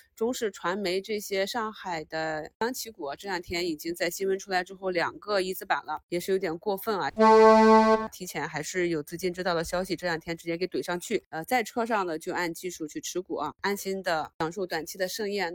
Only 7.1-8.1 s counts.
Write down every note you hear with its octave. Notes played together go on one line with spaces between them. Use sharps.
A3